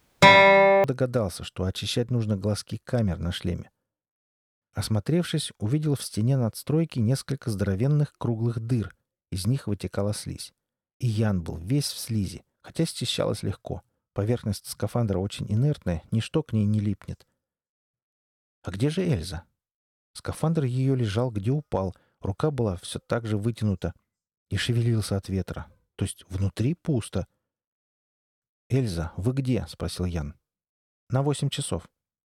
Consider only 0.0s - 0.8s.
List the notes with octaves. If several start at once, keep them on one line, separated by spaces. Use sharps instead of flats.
G3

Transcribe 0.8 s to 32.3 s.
догадался, что очищать нужно глазки камер на шлеме. Осмотревшись, увидел в стене надстройки несколько здоровенных круглых дыр. Из них вытекала слизь. И Ян был весь в слизи, хотя счищалось легко. Поверхность скафандра очень инертная, ничто к ней не липнет. А где же Эльза? Скафандр ее лежал, где упал— Рука была все так же вытянута и шевелился от ветра. То есть внутри пусто. «Эльза, вы где?»— спросил Ян. «На восемь часов».